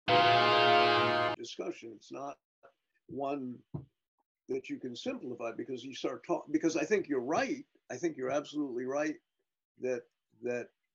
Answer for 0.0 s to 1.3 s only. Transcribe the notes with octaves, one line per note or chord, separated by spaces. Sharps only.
A#2 D#4 F4 F#4 G#4 B4 F5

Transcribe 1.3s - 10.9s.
discussion. It's not one that you can simplify because you start talking. Because I think you're right. I think you're absolutely right that that